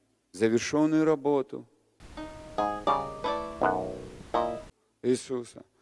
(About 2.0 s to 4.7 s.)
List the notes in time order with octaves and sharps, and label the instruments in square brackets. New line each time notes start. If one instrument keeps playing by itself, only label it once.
[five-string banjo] D#4
[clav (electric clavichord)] G#2 [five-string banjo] G#4
[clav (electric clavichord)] C#3 G3 [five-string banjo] A#4 D5 D#5
[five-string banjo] A3 E4 D5 [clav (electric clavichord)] B4
[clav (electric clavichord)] B1 F#2 F#5
[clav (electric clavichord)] A#2 [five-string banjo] E4 D#5